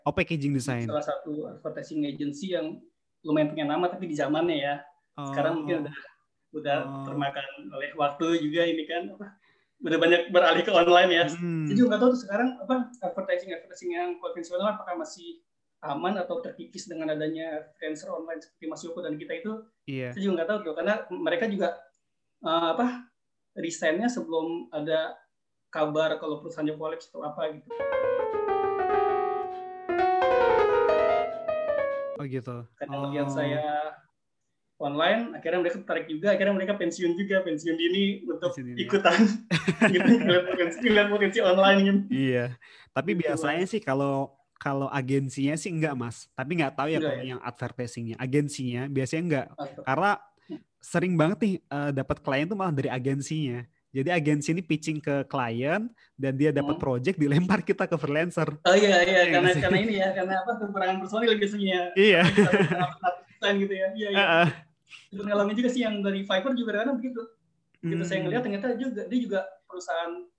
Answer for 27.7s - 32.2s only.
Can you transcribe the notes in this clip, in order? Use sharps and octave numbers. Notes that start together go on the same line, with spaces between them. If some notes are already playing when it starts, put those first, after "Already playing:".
Already playing: A#4
C#5
C5
B4
A4
G#4
G4
G4
F#4
G#4
G4
F#4
F4
F#4
C5
B4
A#4
A4
G#4
B4
A#4
D#5
E5
F5
E5
D#5
D5
C#5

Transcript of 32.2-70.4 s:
Oh gitu. Karena oh. lihat saya online, akhirnya mereka tertarik juga, akhirnya mereka pensiun juga, pensiun dini untuk pensiun dini. ikutan gitu, ngeliat potensi, ngeliat potensi online gitu. Iya, tapi gitu, biasanya sih kalau kalau agensinya sih enggak mas, tapi nggak tahu ya enggak, kalau ya? yang advertisingnya, agensinya biasanya enggak, Atau. karena sering banget nih uh, dapat klien tuh malah dari agensinya. Jadi agensi ini pitching ke klien dan dia dapat hmm. project dilempar kita ke freelancer. Oh iya iya, iya karena karena ini ya karena apa kekurangan personil biasanya. Iya. Desain gitu ya. Iya iya. Ngalamin juga sih yang dari Fiverr juga kadang begitu. Gitu hmm. saya ngelihat ternyata juga dia juga perusahaan